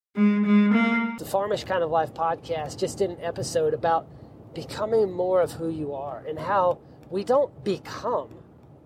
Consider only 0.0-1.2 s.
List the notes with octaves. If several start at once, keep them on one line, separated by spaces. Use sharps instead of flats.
G#3
G#3
A#3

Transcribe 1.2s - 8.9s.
the Farmish Kind of Life podcast just did an episode about becoming more of who you are and how we don't become,